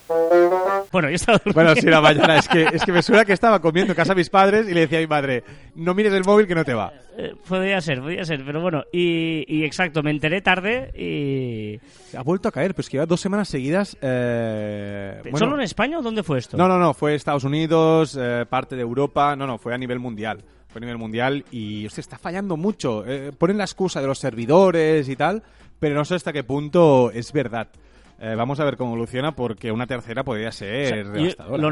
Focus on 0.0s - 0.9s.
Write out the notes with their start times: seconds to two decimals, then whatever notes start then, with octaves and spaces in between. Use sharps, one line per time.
0.10 E3
0.31 F3
0.51 F#3
0.66 G3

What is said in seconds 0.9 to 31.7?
Bueno, yo estaba durmiendo. Bueno, sí, la mañana. Es que, es que me suena que estaba comiendo en casa de mis padres y le decía a mi madre, no mires el móvil que no te va. Eh, podría ser, podría ser, pero bueno. Y, y exacto, me enteré tarde y... Ha vuelto a caer, pero es que lleva dos semanas seguidas. eh, bueno, ¿Solo en España o dónde fue esto? No, no, no, fue Estados Unidos, eh, parte de Europa, no, no, fue a nivel mundial. Fue a nivel mundial y usted está fallando mucho. Eh, ponen la excusa de los servidores y tal, pero no sé hasta qué punto es verdad. Eh, vamos a ver cómo evoluciona porque una tercera podría O ser sea, yo devastadora. lo ¿eh?